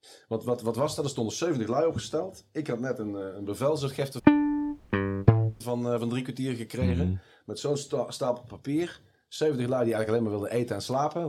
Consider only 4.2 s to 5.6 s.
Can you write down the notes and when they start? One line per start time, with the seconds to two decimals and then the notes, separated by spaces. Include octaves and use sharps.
4.27 D4
4.93 G2
5.27 A2